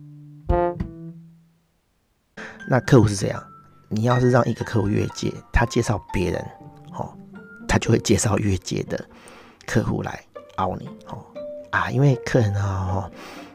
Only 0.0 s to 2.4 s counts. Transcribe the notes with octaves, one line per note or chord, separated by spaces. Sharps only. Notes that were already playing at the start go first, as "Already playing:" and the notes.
Already playing: D3
D3 F3
E3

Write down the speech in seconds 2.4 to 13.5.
那客户是这样，你要是让一个客户越界，他介绍别人，好，他就会介绍越界的客户来凹你，哦啊，因为客人啊，